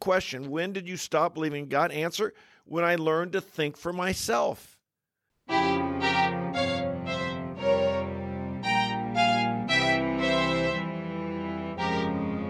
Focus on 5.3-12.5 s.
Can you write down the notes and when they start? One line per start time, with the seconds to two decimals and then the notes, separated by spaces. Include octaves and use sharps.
5.49 F2 C#3 F3 E4 G4
6.02 G4 A#4
6.54 G1 F2 C3 C#5 F5
7.06 C5 E5
7.59 F2 C3 G3 A#4 C#5
8.63 A#1 A#2 G3 G5 A#5
9.16 F5 G#5
9.68 C2 C3 E3 E5 G5
10.21 C5 E5
10.74 F2 E3 G3
11.78 G1 F2 C#3 F3 G#3 G4 A#4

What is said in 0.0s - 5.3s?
Question: When did you stop believing God? Answer: When I learned to think for myself.